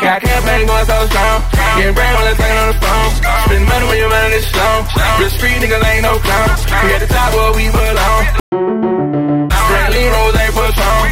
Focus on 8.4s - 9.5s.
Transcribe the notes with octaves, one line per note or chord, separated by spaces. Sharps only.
F#3
A3
F#3
D3
D3
D3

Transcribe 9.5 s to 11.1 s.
Bradley Rose ain't for strong.